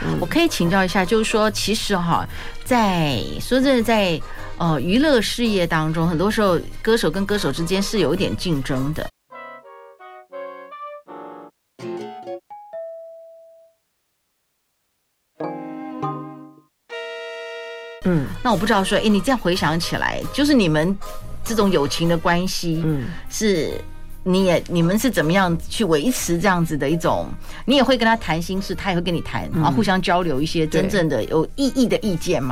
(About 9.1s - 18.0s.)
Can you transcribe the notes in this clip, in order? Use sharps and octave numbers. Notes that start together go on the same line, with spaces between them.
C#3 B3 C5 D#5 E5 B5
G4 A#4 C#5
F#4 D#5
F#3 C#4 C5 C#5
D5
A#2 E3 F#3 D4 G#4 A4
C3 F3 F#3 G#3 A3 C4
A3 G#4 F#5
F4 C#5
G#5
E5
D#3 F3 C4 D#4 D5 G#5
D3 G4 C6 D#6
A#4 E5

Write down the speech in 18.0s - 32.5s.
嗯，那我不知道说，哎，你这样回想起来，就是你们这种友情的关系，嗯，是。你也你们是怎么样去维持这样子的一种？你也会跟他谈心事，他也会跟你谈，然后互相交流一些真正的有意义的意见嘛？